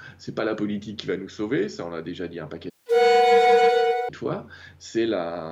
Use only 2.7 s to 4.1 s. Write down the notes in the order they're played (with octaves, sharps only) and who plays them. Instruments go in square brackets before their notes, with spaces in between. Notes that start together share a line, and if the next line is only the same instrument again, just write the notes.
[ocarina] A#4 [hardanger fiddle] B4 F#5